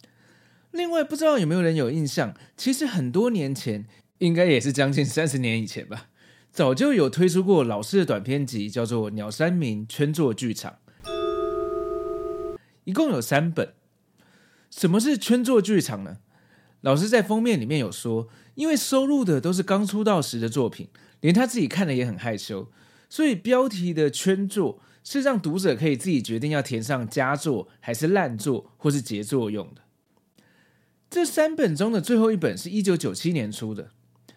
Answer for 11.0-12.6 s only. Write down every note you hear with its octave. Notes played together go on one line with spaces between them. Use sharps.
F4 F#4 G#4 E5 D#6